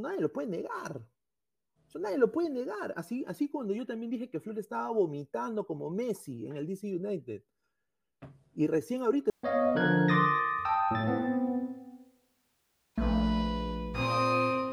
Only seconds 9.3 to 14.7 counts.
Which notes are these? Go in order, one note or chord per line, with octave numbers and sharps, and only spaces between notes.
B3 C#5 D#5 F5
D3 F3 A#4 F#6 G#6
C6 D6 D#6 A6 A#6
G5 A5 D#6 E6
A2 A6
B3 C4
A#1 A3 B4
A#2 C4 D#6